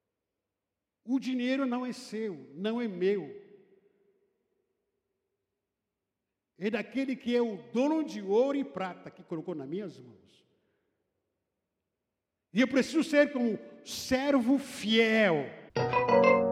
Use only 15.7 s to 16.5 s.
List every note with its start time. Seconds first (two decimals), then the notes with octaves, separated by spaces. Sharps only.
15.77 B2 A#4
15.93 B4
16.08 F#3 A#3 B4
16.24 C5